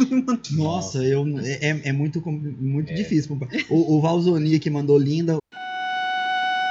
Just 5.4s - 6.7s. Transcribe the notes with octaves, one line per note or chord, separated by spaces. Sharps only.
F#5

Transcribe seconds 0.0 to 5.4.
não me Nossa, eu, é, é muito, muito é. difícil. O, o Valzoni que mandou linda,